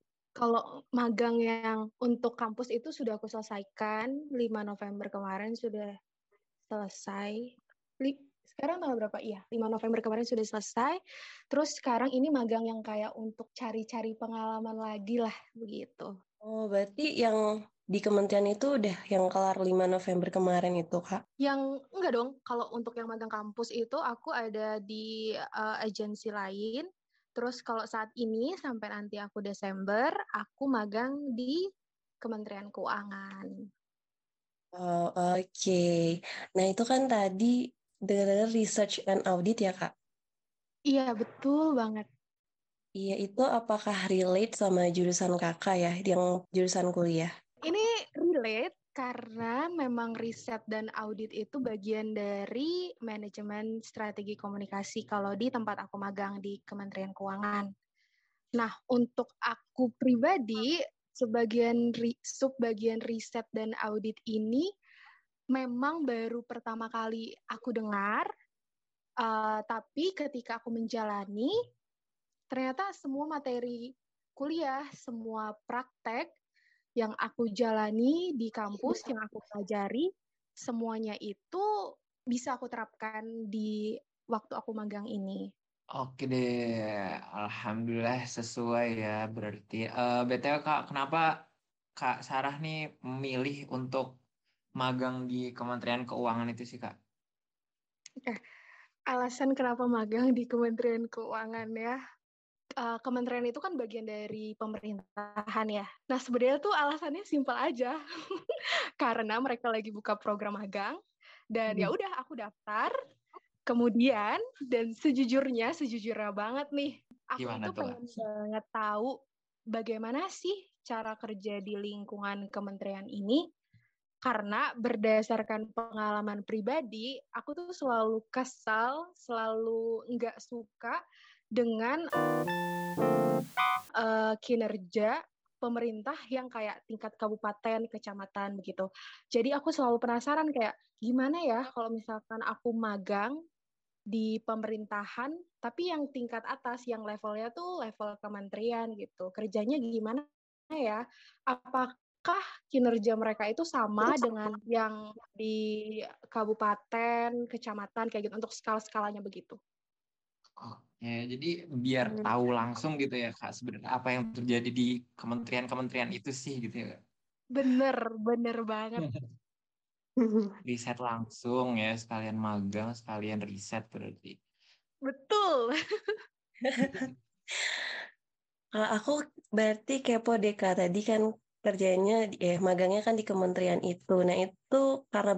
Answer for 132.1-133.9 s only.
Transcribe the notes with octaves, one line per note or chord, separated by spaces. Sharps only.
D#3 B3 F4 B4 D5
F3 A5 A6
D3 F3 A3 A#3 C4
F#5 B5 C6 D6 D#6